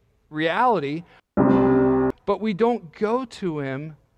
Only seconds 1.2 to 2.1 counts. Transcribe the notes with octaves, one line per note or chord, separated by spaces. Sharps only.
C2 C3 G3